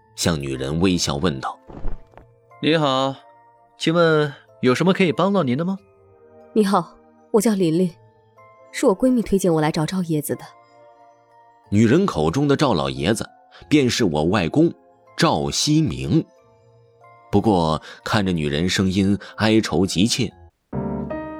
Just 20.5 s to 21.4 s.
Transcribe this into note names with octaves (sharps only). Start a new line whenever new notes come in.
D2 C3 G3 A#3
D#4 D#5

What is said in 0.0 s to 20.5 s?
向女人微笑问道：“你好，请问有什么可以帮到您的吗？”“你好，我叫琳琳，是我闺蜜推荐我来找赵爷子的。”女人口中的赵老爷子。便是我外公赵希明。不过看着女人声音哀愁急切，